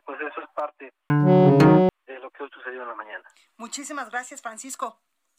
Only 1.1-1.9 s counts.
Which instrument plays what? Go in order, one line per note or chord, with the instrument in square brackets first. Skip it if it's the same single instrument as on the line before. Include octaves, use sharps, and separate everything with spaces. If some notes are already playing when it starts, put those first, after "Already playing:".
Already playing: [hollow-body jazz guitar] D3
[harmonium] F#3
C#3
[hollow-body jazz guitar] D#3 [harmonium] F#3